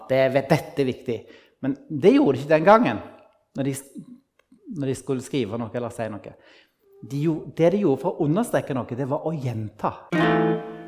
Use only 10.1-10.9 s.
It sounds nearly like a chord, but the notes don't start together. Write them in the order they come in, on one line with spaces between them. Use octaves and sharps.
F3 D#4 E3 F4 A3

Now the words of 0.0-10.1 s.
det, dette er viktig. Men det gjorde de ikke den gangen, når de, når de skulle skrive noe eller si noe. De, det de gjorde for å understreke noe, det var å gjenta